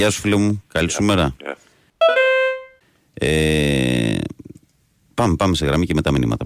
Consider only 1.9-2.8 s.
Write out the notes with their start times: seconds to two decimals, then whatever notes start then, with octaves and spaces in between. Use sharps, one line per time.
2.01 E5
2.09 B4
2.16 C5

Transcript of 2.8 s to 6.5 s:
Ε, πάμε, πάμε σε γραμμή και μετά μηνύματα.